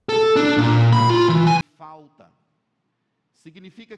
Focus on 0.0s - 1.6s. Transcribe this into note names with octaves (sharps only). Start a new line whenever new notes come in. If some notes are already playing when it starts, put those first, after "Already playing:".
A4
D4
A#2
B5
F4
E3
G#5